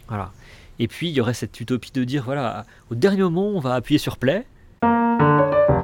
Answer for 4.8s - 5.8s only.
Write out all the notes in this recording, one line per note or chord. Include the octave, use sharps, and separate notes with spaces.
A#3
D3
C#5
D5
F1